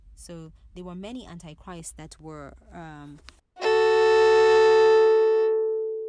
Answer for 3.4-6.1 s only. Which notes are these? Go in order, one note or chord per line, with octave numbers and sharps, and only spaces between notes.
F#4 A4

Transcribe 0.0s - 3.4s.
So, there were many antichrists that were um,